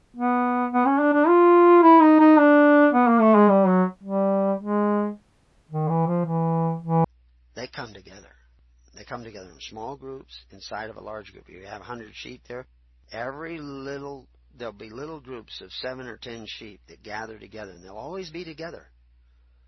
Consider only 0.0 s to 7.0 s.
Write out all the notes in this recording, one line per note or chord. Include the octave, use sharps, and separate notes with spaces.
B3
B3
C#4
D4
D4
F4
E4
D#4
D#4
D4
B3
A#3
A3
G#3
G3
F#3
G3
G#3
D#3
E3
F3
E3
E3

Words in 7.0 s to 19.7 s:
They come together. They come together in small groups inside of a large group. You have a hundred sheep there. Every little, there'll be little groups of seven or ten sheep that gather together, and they'll always be together